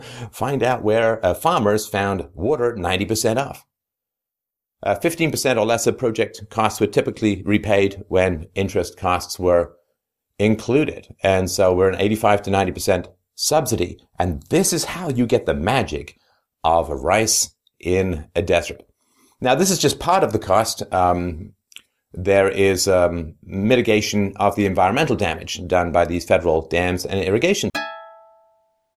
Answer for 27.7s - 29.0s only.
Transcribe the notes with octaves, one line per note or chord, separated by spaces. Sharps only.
E5 G#5 A5